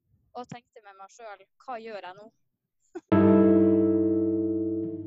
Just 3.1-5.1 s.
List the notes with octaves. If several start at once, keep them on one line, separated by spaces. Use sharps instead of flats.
G2 D#4 E4 A4